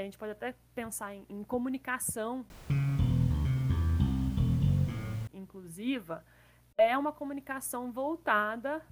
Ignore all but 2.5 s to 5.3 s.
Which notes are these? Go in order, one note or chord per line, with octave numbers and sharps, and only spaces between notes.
C#3
E1
D2
C3
E2
C2
E1
F#1
A2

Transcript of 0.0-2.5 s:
gente pode até pensar em, em, comunicação